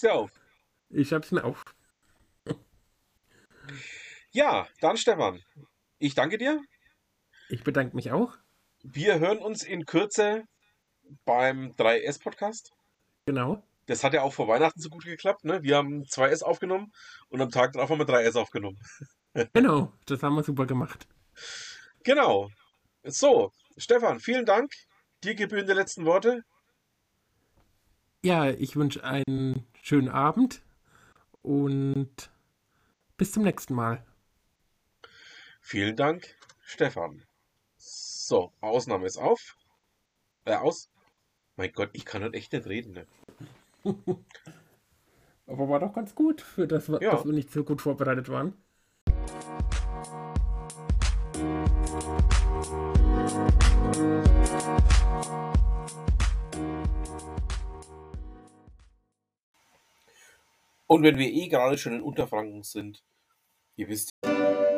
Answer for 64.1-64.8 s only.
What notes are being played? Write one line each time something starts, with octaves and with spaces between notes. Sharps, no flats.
G3 B3 D4 B4
D5